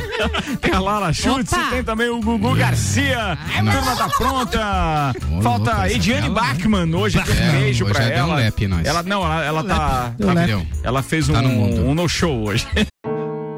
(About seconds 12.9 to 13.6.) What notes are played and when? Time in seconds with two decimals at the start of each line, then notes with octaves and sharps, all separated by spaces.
13.04 D#3 A3 A#3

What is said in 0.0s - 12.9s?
tem a Lara Schultz, Opa! e tem também o Gugu Garcia. A turma tá pronta. Ô, Falta louco, essa Ediane ela- Bachmann hoje, aqui um É, beijo hoje pra um ela. lep, nós. Ela não, ela, ela tá, tá- ela fez um, Tá no mundo. um no show hoje.